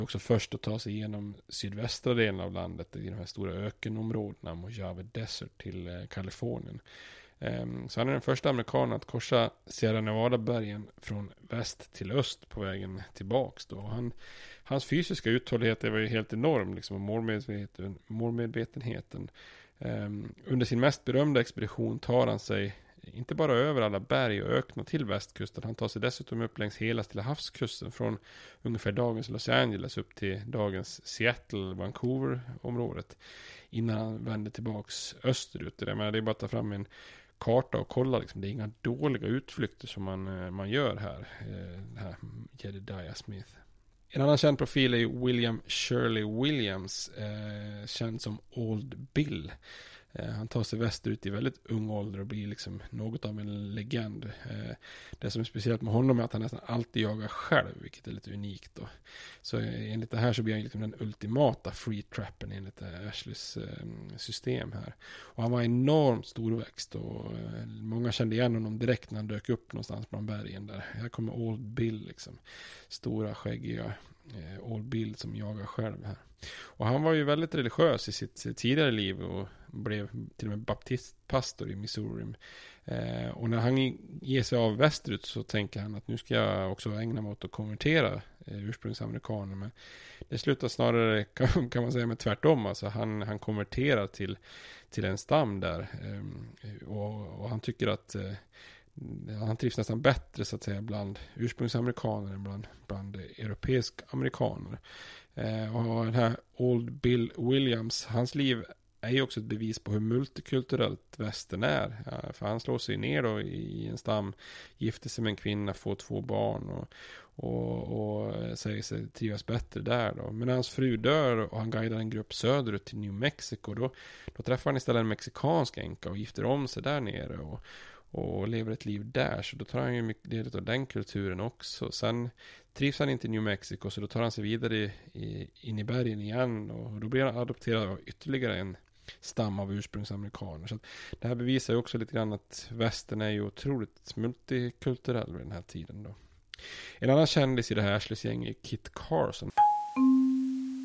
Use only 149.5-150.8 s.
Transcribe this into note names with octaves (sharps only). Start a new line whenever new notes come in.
G#5
C4